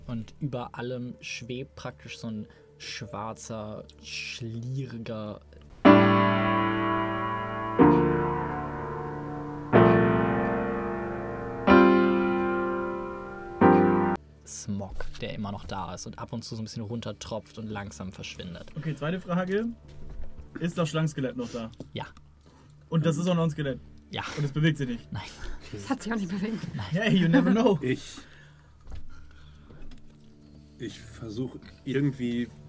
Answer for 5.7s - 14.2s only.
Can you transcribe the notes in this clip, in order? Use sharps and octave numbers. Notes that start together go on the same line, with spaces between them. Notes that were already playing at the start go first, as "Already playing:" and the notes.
A2 G3 D4
D2 D3 F3 A#3
C2 A#2 F3 A3
G3 C4 F4 C5
G2 F3 C4 G4 A#4